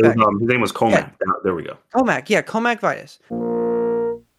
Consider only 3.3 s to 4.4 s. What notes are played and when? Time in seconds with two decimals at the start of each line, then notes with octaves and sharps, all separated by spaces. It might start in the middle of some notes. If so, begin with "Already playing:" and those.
Already playing: A#1 A#2 F3 A#3
3.40 A#4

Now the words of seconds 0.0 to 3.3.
back. um, his name was cohmac yeah. there we go. Cohmac yeah cohmac vitus